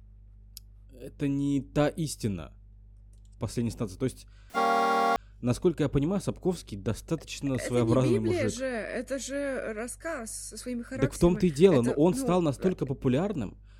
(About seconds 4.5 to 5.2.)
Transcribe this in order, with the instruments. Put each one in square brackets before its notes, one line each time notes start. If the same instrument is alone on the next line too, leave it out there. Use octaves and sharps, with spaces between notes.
[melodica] G3 A#3 C#4 F5